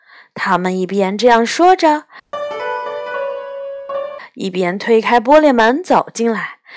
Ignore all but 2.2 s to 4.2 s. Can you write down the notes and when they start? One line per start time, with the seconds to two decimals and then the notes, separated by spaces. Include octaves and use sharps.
2.33 D5
2.51 A4
2.60 B4
2.86 D5
3.06 B4
3.14 C#5
3.89 C#5
3.94 D5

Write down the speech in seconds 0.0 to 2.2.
他们一边这样说着，